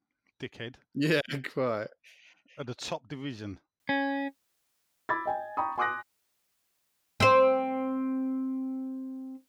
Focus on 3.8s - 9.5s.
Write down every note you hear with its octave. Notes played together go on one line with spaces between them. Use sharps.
C#4
B5 D6 E6 G#6 A6
D#5 G5 G#5
G5 A#5 B5 C#6 D#6
G#5 C6 D6 D#6 F#6 A#6
C4 C5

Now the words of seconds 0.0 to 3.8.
dickhead. Yeah, quite. At the top division.